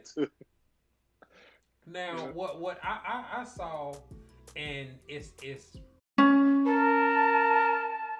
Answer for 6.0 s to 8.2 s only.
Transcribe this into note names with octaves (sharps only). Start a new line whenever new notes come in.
C#4
A#4 A5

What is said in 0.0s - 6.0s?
too. Now yeah. what what I, I, I saw and it's it's